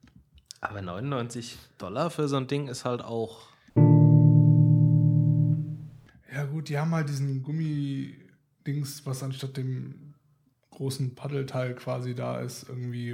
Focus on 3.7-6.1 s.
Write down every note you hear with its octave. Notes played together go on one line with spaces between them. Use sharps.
A#2 D3 D#3 D4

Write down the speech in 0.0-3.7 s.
Aber 99 Dollar für so ein Ding ist halt auch.